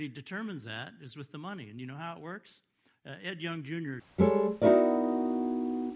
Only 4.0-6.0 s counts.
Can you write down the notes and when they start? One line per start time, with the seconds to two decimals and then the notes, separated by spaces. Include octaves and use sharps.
4.18 G3 G#3 A4 C#5
4.62 B3 D#4 E4 F#4 A#4 D5